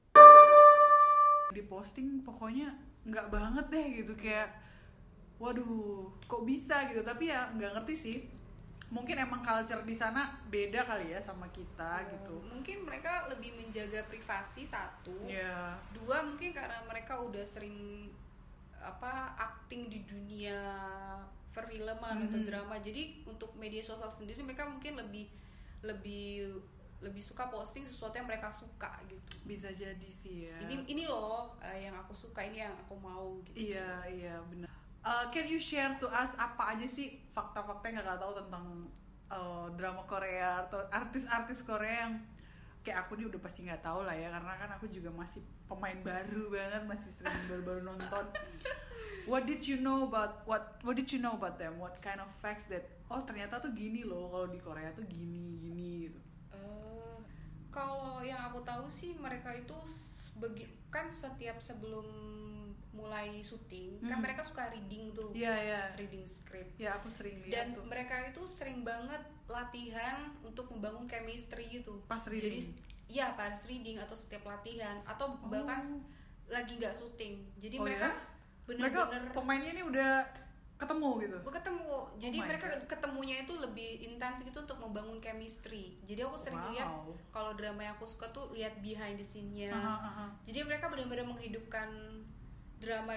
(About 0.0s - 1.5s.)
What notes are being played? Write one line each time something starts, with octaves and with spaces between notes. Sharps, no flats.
D5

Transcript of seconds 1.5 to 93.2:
diposting pokoknya nggak banget deh gitu kayak waduh kok bisa gitu tapi ya nggak ngerti sih mungkin emang culture di sana beda kali ya sama kita Eh, gitu Mungkin mereka lebih menjaga privasi satu. ya Dua mungkin karena mereka udah sering apa acting di dunia perfilman atau Mhm. drama. Jadi untuk media sosial sendiri mereka mungkin lebih lebih lebih suka posting sesuatu yang mereka suka gitu. bisa jadi sih ya Ini ini loh eh, yang aku suka, ini yang aku mau gitu. iya iya benar Uh, can you share to us apa aja sih fakta-fakta yang nggak tahu tentang uh, drama Korea atau artis-artis Korea yang kayak aku nih udah pasti nggak tahu lah ya karena kan aku juga masih pemain baru banget masih sering baru-baru nonton. What did you know about what what did you know about them? What kind of facts that oh ternyata tuh gini loh kalau di Korea tuh gini gini gitu. Eh, kalau yang aku tahu sih mereka itu begi kan setiap sebelum mulai syuting kan Hmm. mereka suka reading tuh iya iya reading script ya aku sering lihat dan tuh mereka itu sering banget latihan untuk membangun chemistry gitu Pas reading? jadi ya pas reading atau setiap latihan atau bahkan Oh. lagi nggak syuting jadi Oh mereka ya? mereka bener-bener pemainnya ini udah ketemu gitu ketemu jadi Oh mereka God. ketemunya itu lebih intens gitu untuk membangun chemistry jadi aku sering Wow. lihat kalau drama yang aku suka tuh lihat behind the scene-nya Aha, aha. jadi mereka benar-benar menghidupkan drama